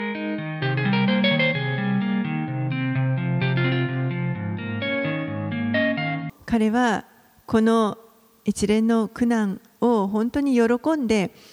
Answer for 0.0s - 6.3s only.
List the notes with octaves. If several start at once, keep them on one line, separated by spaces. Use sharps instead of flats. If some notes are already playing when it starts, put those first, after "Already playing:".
Already playing: G#3 A#4
D#4
D#3
C3 G4
G#4
G3
A#4
A#3 C5
C#5
D#3
C5
C3 G#4
G3
A#3
D#3
C3
C4
C3
F3
C3 G4
F4
C4
F4
C3
F3
G#2
A#3
C#4 C#5
D#3
G#2
A#3
C#4 D#5
D#3 F5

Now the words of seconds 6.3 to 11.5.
彼はこの一連の苦難を本当に喜んで